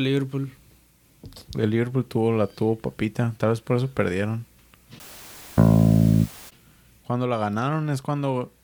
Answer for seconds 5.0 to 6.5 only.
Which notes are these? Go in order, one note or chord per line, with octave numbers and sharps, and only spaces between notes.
A1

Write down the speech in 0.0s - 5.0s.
Liverpool. El Liverpool tuvo la tuvo papita, tal vez por eso perdieron.